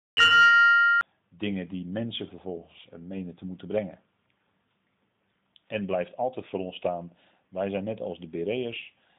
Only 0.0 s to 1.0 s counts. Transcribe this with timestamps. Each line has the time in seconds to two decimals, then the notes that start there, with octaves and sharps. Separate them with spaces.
0.17 F6 A#6 F7 F#7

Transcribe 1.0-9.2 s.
dingen die mensen vervolgens menen te moeten brengen. En blijft altijd voor ons staan wij zijn net als de Bereërs.